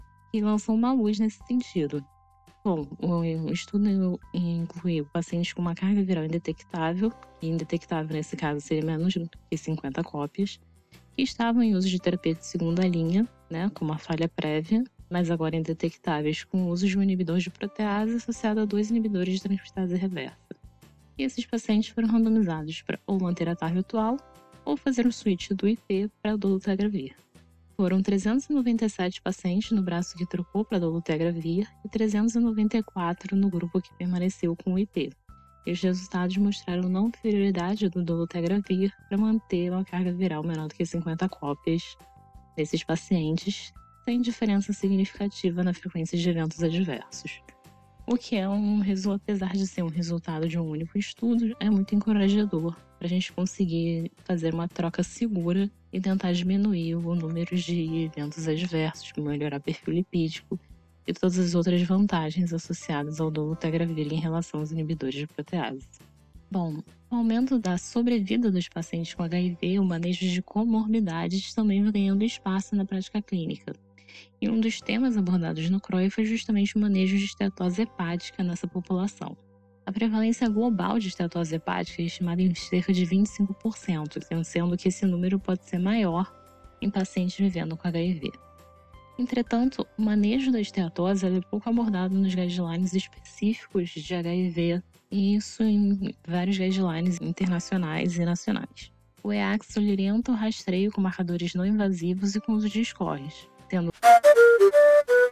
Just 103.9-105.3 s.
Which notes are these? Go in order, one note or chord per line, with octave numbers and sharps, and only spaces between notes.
F5
D5
A#4
G4
D5
B4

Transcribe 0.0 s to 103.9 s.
que lançou uma luz nesse sentido. Bom, o estudo incluiu pacientes com uma carga viral indetectável, e indetectável nesse caso seria menos que 50 cópias, que estavam em uso de terapia de segunda linha, né, com uma falha prévia, mas agora indetectáveis com o uso de um inibidor de protease associado a dois inibidores de transcriptase reversa. E esses pacientes foram randomizados para ou manter a tarja atual ou fazer o switch do IP para dolutegravir. Foram 397 pacientes no braço que trocou para dolutegravir e 394 no grupo que permaneceu com o IP. E os resultados mostraram não inferioridade do dolutegravir para manter uma carga viral menor do que 50 cópias nesses pacientes, sem diferença significativa na frequência de eventos adversos. O que é um resultado, apesar de ser um resultado de um único estudo, é muito encorajador para a gente conseguir fazer uma troca segura e tentar diminuir o número de eventos adversos, melhorar perfil lipídico e todas as outras vantagens associadas ao dolutegravir em relação aos inibidores de protease. Bom, o aumento da sobrevida dos pacientes com HIV e o manejo de comorbidades também vem ganhando espaço na prática clínica. E um dos temas abordados no CROI foi justamente o manejo de estetose hepática nessa população. A prevalência global de estetose hepática é estimada em cerca de 25%, sendo que esse número pode ser maior em pacientes vivendo com HIV. Entretanto, o manejo da esteatose é pouco abordado nos guidelines específicos de HIV, e isso em vários guidelines internacionais e nacionais. O EACS orienta o rastreio com marcadores não invasivos e com uso de scores, tendo